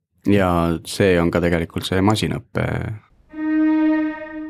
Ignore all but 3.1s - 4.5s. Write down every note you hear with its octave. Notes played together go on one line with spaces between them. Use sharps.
D#4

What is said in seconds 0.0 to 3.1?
ja see on ka tegelikult see masinõppe